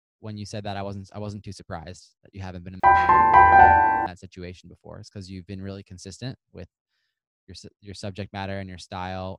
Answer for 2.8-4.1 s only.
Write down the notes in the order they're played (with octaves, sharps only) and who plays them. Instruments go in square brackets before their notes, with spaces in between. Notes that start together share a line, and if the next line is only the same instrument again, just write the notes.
[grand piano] G5 B5
A5 C6
G5 B5
G5
F#5 A5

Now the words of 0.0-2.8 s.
when you said that I wasn't I wasn't too surprised that you haven't been in